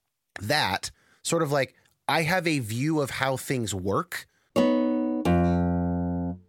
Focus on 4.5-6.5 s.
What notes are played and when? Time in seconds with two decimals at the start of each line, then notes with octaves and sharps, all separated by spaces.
4.56 B3 D#4 C#5
5.25 F2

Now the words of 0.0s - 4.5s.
that sort of like I have a view of how things work